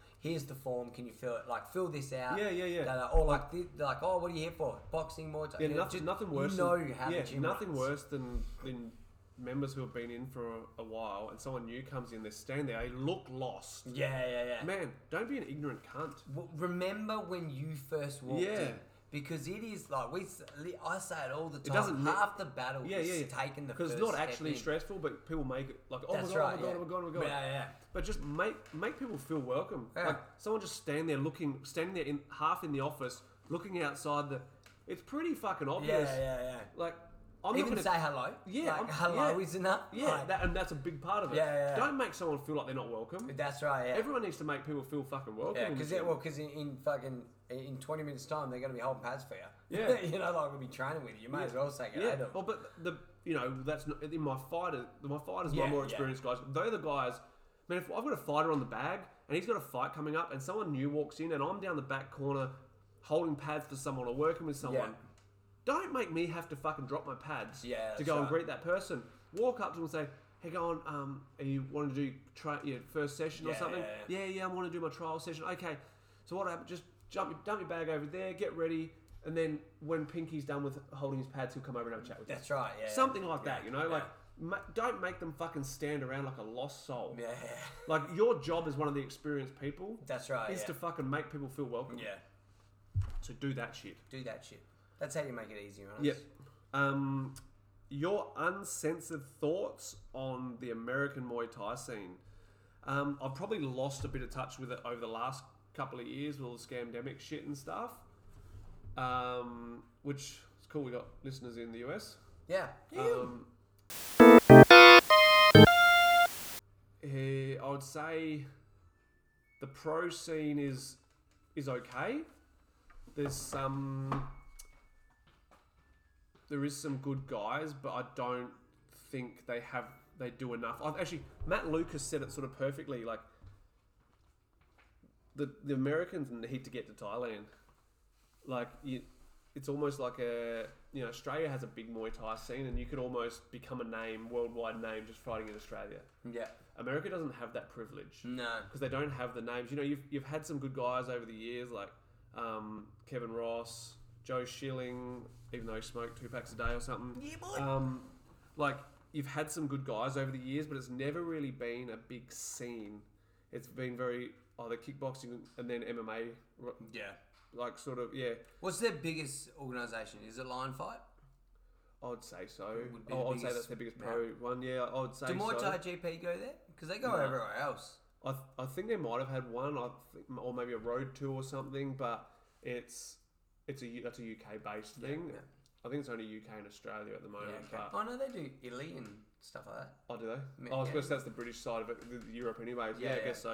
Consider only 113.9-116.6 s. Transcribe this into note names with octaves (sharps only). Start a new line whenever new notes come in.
A#3 B3 E4 A4
C3 A3 D#4 G4
F4 B4 F5 A5 C#6 D#6
D#5 C6
A2 D#3 G#3 A4 G6
F5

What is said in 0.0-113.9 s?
Here's the form. Can you fill it? Like, fill this out. Yeah, yeah, yeah. Da- da. Or like, thi- they're like, oh, what are you here for? Boxing, more. Yeah, nothing, nothing worse. You know than, how yeah, the gym nothing worse than than members who have been in for a, a while and someone new comes in. They stand there, they look lost. Yeah, yeah, yeah. Man, don't be an ignorant cunt. W- Remember when you first walked Yeah. in? Because it is like we. I say it all the time. It doesn't half the battle Yeah, yeah, yeah. taking the Because it's not actually stressful, but people make it like, oh That's my god, right. oh my god, yeah. oh my god, oh my god. Yeah, yeah. But just make make people feel welcome. Yeah. Like someone just stand there looking, standing there in half in the office, looking outside the. It's pretty fucking obvious. Yeah, yeah, yeah. Like I'm Even gonna say hello. Yeah, like, hello yeah. is enough. Yeah, Like, that, and that's a big part of it. Yeah, yeah, yeah. Don't make someone feel like they're not welcome. that's right. Yeah. Everyone needs to make people feel fucking welcome. Yeah, because gym. well, because in, in fucking in twenty minutes time they're going to be holding pads for you. Yeah. you know, like we'll be training with you. You may as well say yeah. hello to. Well, but the you know that's not in my fighter. My fighters, Yeah, my more yeah. experienced guys. They're the guys. I mean, if I've got a fighter on the bag and he's got a fight coming up, and someone new walks in, and I'm down the back corner holding pads for someone or working with someone. Don't make me have to fucking drop my pads Yeah, to that's go and right. greet that person. Walk up to them and say, "Hey, go on. Um, are you want to do try your first session or Yeah, something? yeah, yeah, yeah. I want to do my trial session. Okay. So what happened? Just jump, your- dump your bag over there, get ready, and then when Pinky's done with holding his pads, he'll come over and have a chat with you. That's right. Yeah. Something like that, you know. Like, ma- don't make them fucking stand around like a lost soul. Yeah, yeah. Like your job as one of the experienced people That's right. is yeah. to fucking make people feel welcome. yeah. So do that shit. Do that shit. That's how you make it easier. Honest. Yep. Um, your uncensored thoughts on the American Muay Thai scene. Um, I've probably lost a bit of touch with it over the last couple of years with all the scamdemic shit and stuff. Um, which is cool. We got listeners in the US. Yeah. Um,